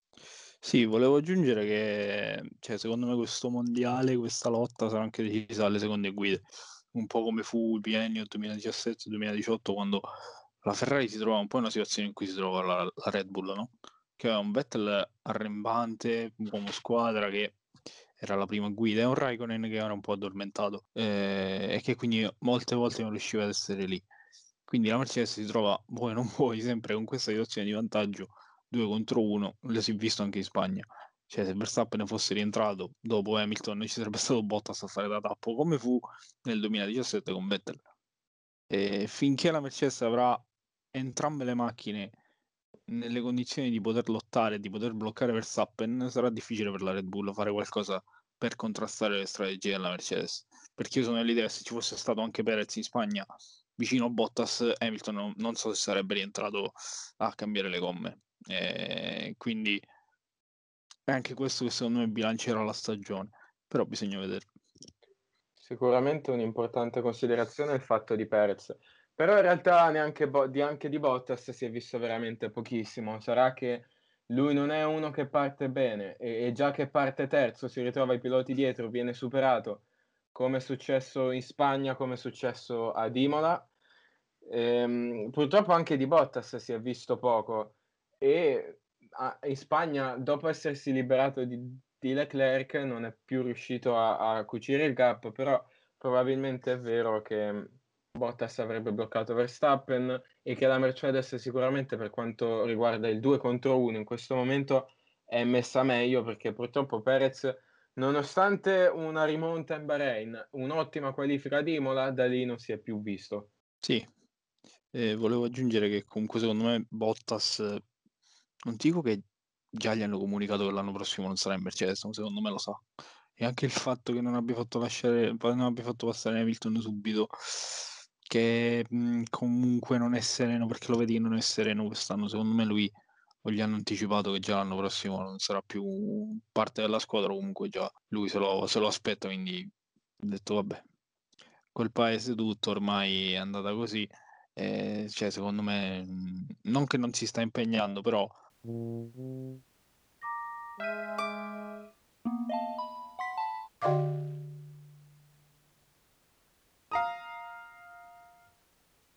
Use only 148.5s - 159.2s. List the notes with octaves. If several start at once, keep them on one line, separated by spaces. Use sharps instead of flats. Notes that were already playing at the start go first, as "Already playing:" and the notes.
A#2
C3
A#5 D6 A#6
G#3 E5 F6 G6 B6 D#7
D6
A#3 B3
D#5 F5 A5
B5
F#5 C6 B6
A5 B5
D3 F#4 D5 D#5 F5 D6
F5 A#5 D#6